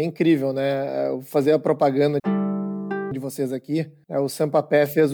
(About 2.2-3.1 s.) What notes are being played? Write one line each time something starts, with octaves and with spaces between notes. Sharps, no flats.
D3 G3 E4 A4
G4